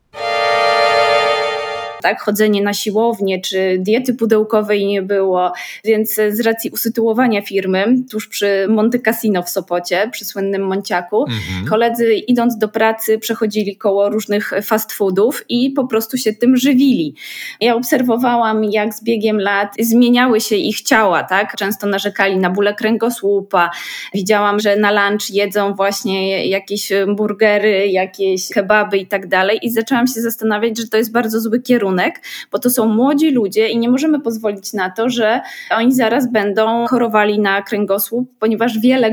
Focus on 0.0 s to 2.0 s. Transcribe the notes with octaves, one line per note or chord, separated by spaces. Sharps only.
A4 A#4 D5 D#5 F5 G5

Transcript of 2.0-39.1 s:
tak, chodzenie na siłownię, czy diety pudełkowej nie było, więc z racji usytuowania firmy tuż przy Monte Cassino w Sopocie, przy słynnym Monciaku, mhm. koledzy idąc do pracy przechodzili koło różnych fast foodów i po prostu się tym żywili. Ja obserwowałam, jak z biegiem lat zmieniały się ich ciała, tak? Często narzekali na bóle kręgosłupa. Widziałam, że na lunch jedzą właśnie jakieś burgery, jakieś jakieś kebaby i tak dalej. I zaczęłam się zastanawiać, że to jest bardzo zły kierunek, bo to są młodzi ludzie i nie możemy pozwolić na to, że oni zaraz będą chorowali na kręgosłup, ponieważ wiele